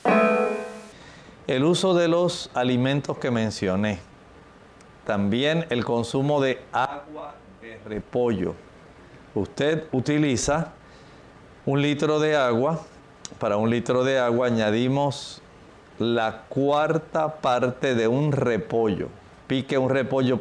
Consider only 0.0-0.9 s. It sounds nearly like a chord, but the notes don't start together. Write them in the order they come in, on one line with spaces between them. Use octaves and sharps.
B3 G#3 A3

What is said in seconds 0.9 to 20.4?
El uso de los alimentos que mencioné, también el consumo de agua de repollo. Usted utiliza un litro de agua, para un litro de agua añadimos la cuarta parte de un repollo. Pique un repollo